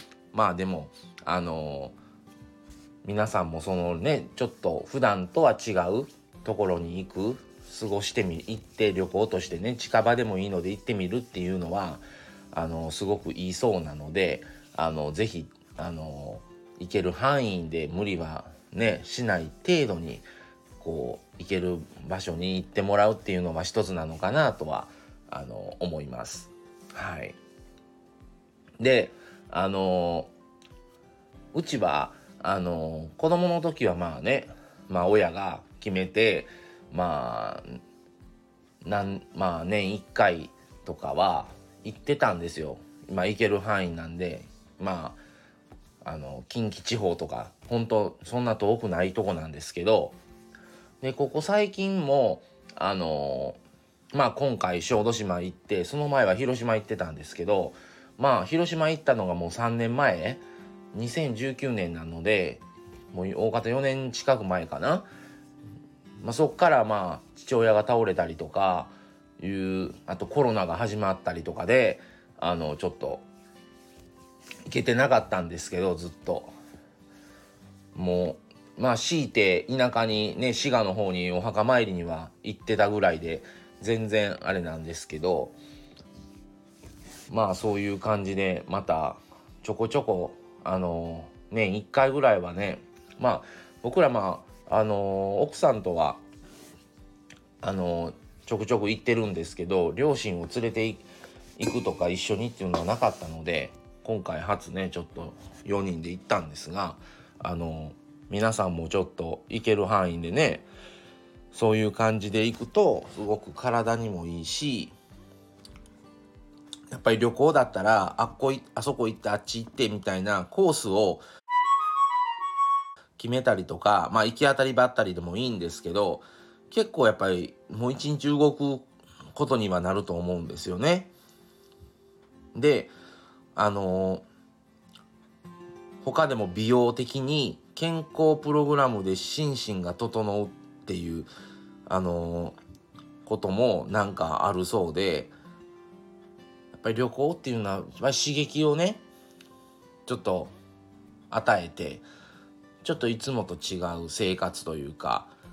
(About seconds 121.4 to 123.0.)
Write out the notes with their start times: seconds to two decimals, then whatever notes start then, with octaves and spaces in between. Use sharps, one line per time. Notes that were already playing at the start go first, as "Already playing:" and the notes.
121.49 B5
121.64 C#6
121.79 D#6
121.95 C#6
122.10 B5
122.25 A#5
122.40 C#6
122.55 C#6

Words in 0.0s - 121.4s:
まあでもあの皆さんもそのねちょっと普段とは違うところに行く過ごしてみ行って旅行としてね近場でもいいので行ってみるっていうのはあのすごくいいそうなのであのぜひあの行ける範囲で無理はねしない程度にこう行ける場所に行ってもらうっていうのは一つなのかなとはあの思います。はい、であのうちはあの子供の時はまあねまあ親が決めて まあなんまあ年1回 とかは行ってたんですよ。まあ行ける範囲なんでまああの近畿地方とか本当そんな遠くないとこなんですけどでここ最近もあのまあ今回小豆島行ってその前は広島行ってたんですけど まあ広島行ったのがもう3年前 2019年なので もう大方4年近く前かな、まあ、そっからまあ父親が倒れたりとかいうあとコロナが始まったりとかであのちょっと行けてなかったんですけどずっと。もうまあ強いて田舎にね滋賀の方にお墓参りには行ってたぐらいで全然あれなんですけどまあそういう感じでまたちょこちょこ あの年1回ぐらいはね まあ僕らまああの奥さんとはあのちょくちょく行ってるんですけど両親を連れて行くとか一緒にっていうのはなかったので今回初ねちょっと 4人で行ったんですが あの皆さんもちょっと行ける範囲でねそういう感じで行くとすごく体にもいいしやっぱり旅行だったらあっこいあそこ行ってあっち行ってみたいなコースを